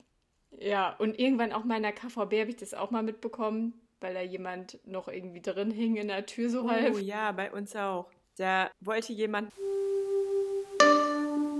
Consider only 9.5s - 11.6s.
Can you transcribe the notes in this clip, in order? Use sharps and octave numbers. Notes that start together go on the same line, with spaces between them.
G4
D4 D5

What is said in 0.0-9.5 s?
ja, und irgendwann auch mal in der KVB habe ich das auch mal mitbekommen, weil da jemand noch irgendwie drin hing in der Tür so halb. Oh ja, bei uns auch. Da wollte jemand